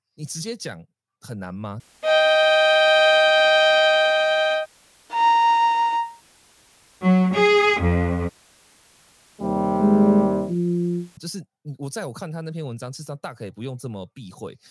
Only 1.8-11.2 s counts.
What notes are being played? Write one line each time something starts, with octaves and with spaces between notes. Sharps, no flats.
D#5 G5
A#5
F#3
G#4
F2
D#2 C3 G3
G#3
F3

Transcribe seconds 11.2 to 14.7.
就是我在我看他那篇文章，事实上大可以不用这么避讳。